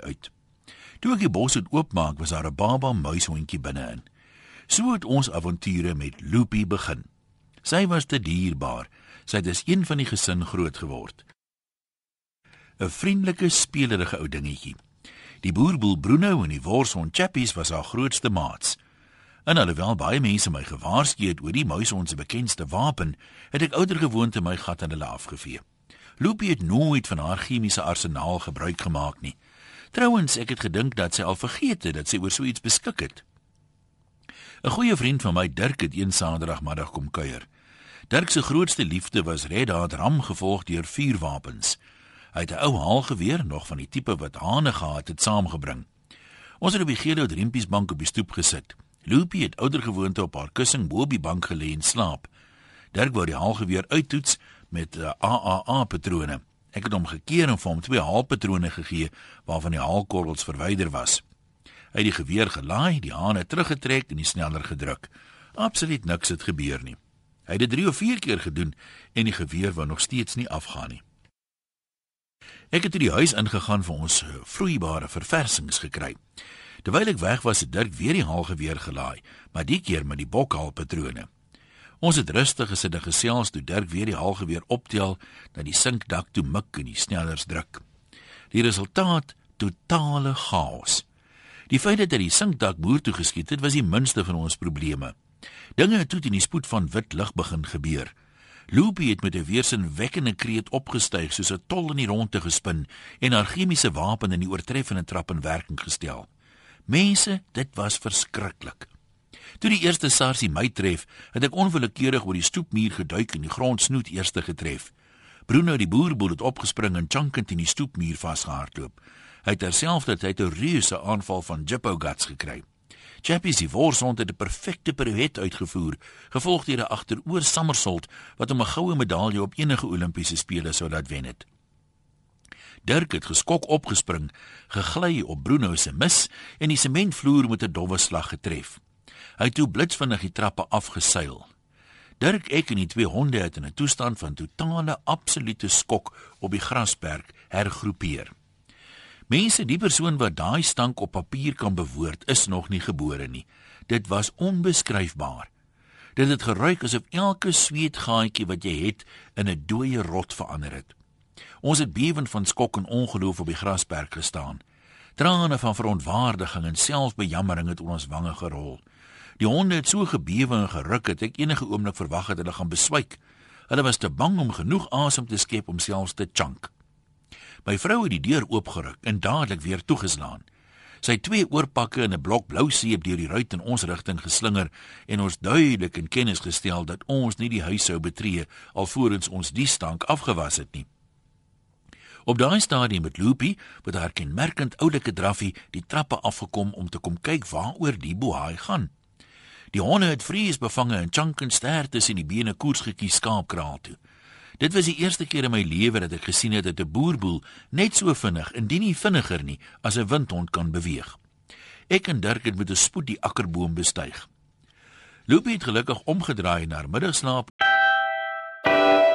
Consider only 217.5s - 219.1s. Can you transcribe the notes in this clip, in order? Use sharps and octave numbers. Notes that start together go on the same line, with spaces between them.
E5 G5
D4 G4 B4 E5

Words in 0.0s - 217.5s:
uit. Toe ek die boshoed oopmaak, was daar 'n baba muishondjie binne-in. So het ons avonture met Loopy begin. Sy was te dierbaar. Sy het as een van die gesin groot geword. 'n Vriendelike, speelerige ou dingetjie. Die boerboel Bruno en die worshond Chappies was haar grootste maats. En alhoewel baie mense my gewaarsku het oor die muishond se bekendste wapen, het ek ouer gewoonte my gat aan hulle afgevee. Loopy het nooit van haar chemiese arsenaal gebruik gemaak nie. Trouwens, ek het gedink dat sy al vergeet het dat sy oor so iets beskik het. 'n Goeie vriend van my, Dirk, het een Saterdagmiddag kom kuier. Dirk se grootste liefde was Red Dot ram gevolg deur vuurwapens. Hy het 'n ou haalgeweer nog van die tipe wat hane gehad het saamgebring. Ons het op die gele riempies bank op die stoep gesit. Loopy het ouer gewoonte op haar kussing bo die bank gelê en slaap. Dirk wou die haalgeweer uittoets met uh, eh, AAA patrone. Ek het hom gekeer en vir hom twee haalpatrone gegee waarvan die haalkorrels verwyder was. Hy het die geweer gelaai, die hane teruggetrek en die sneller gedruk. Absoluut niks het gebeur nie. Hy het dit 3 of 4 keer gedoen en die geweer wou nog steeds nie afgaan nie. Ek het uit die huis ingegaan vir ons vloeibare verversings gekry. Terwyl ek weg was, het Dirk weer die haalgeweer gelaai, maar die keer met die bokhaalpatrone. Ons het rustig gesit en gesels toe Dirk weer die haalgeweer optel na die sinkdak toe mik en die snellers druk. Die resultaat totale chaos. Die feit dat hy die sinkdak boer toe geskiet het, was die minste van ons probleme. Dinge het toe in die spoed van wit lig begin gebeur. Loopy het met 'n weersinwekkende kreet opgestyg soos 'n tol in die rondte gespin en haar chemiese wapen in die oortreffende trap in werking gestel. Mense, dit was verskriklik. Toe die eerste sarsie my tref, het ek onwillekeurig oor die stoepmuur geduik en die grond snoet eerste getref. Bruno die boerboel het opgespring en chunkend in die stoepmuur vasgehardloop. Hy het terselfdertyd 'n reuse aanval van Jippo guts gekry. Chappie se voorsond het 'n perfekte pirouette uitgevoer, gevolg deur 'n agteroor somersault wat hom 'n goue medalje op enige Olimpiese spele sou laat wen het. Dirk het geskok opgespring, gegly op Bruno se mis en die sementvloer met 'n dowwe slag getref. Hy het toe blitsvinnig die trappe afgeseil. Dirk ek en die twee honde het in 'n toestand van totale absolute skok op die grasperk hergroepeer. Mense, die persoon wat daai stank op papier kan bewoord, is nog nie gebore nie. Dit was onbeskryfbaar. Dit het geruik asof elke sweetgaatjie wat jy het in 'n dooie rot verander het. Ons het bewend van skok en ongeloof op die grasperk gestaan. Trane van verontwaardiging en selfbejammering het oor ons wange gerol. Die honde het so gebewe en geruk het ek enige oomblik verwag het hulle gaan beswyk. Hulle was te bang om genoeg asem te skep om selfs te chunk. My vrou het die deur oopgeruk en dadelik weer toegeslaan. Sy twee oorpakke en 'n blok blou seep deur die ruit in ons rigting geslinger en ons duidelik in kennis gestel dat ons nie die huis sou betree alvorens ons die stank afgewas het nie. Op daai stadium met Loopy, wat haar kenmerkend oulike draffie die trappe afgekom om te kom kyk waaroor die bohaai gaan. Die honde het vrees bevange en chunken ster tussen die bene koers gekies skaapkraal toe. Dit was die eerste keer in my lewe dat ek gesien het dat 'n boerboel net so vinnig, indien nie vinniger nie, as 'n windhond kan beweeg. Ek en Dirk het met 'n spoed die akkerboom bestyg. Loopy het gelukkig omgedraai en na middagslaap